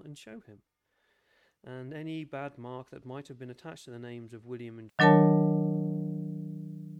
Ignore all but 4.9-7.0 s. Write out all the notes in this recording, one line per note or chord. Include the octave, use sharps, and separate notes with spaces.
D#3 F#3 D4 A#4 C#5 A5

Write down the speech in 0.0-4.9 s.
and show him. And any bad mark that might have been attached to the names of William and